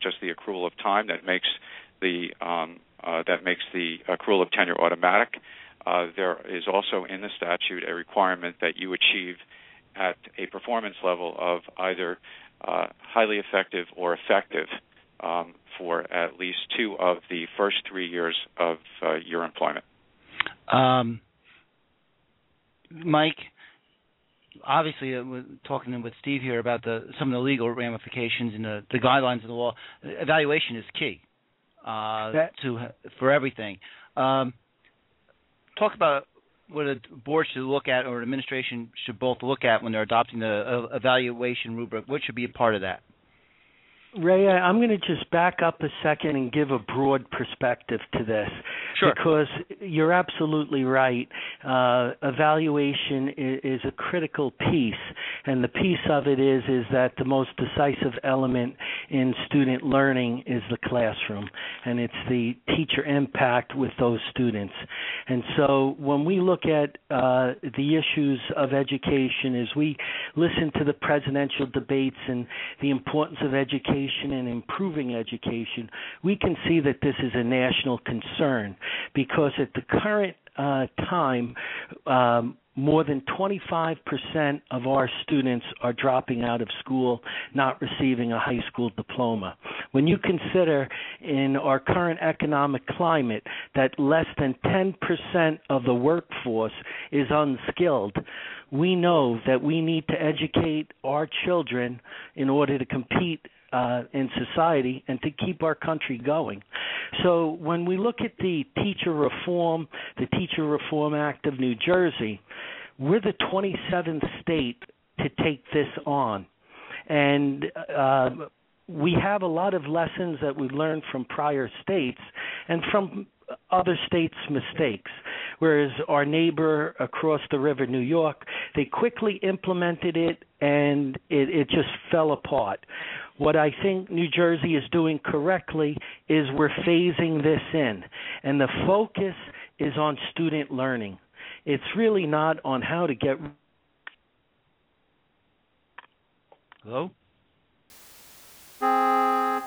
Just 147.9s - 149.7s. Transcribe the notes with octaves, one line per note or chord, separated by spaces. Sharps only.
C4 G#4